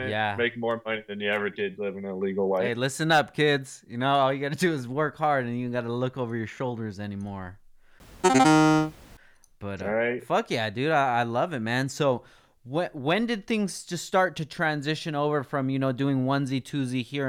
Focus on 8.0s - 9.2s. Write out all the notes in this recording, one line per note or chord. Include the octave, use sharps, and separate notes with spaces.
F#3
C4
C3
C4
D#3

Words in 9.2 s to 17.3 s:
But uh, All right. fuck yeah, dude, I, I love it, man. So. When, when did things just start to transition over from you know doing onesie twosie here